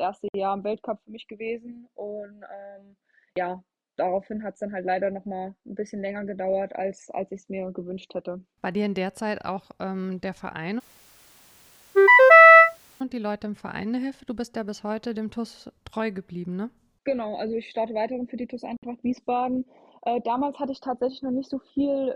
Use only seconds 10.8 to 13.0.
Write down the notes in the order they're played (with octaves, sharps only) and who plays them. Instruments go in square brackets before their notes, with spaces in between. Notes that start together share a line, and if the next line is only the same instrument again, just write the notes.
[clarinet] G4
B5
C5
E5